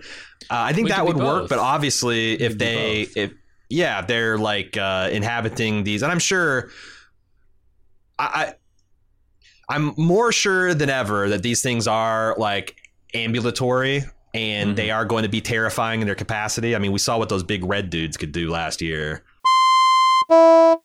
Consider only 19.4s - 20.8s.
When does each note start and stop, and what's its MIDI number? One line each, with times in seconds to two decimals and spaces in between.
19.45 20.21 84
20.31 20.73 64